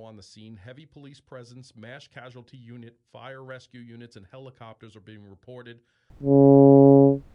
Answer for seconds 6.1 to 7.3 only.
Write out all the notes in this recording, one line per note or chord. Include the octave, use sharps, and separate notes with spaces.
C#3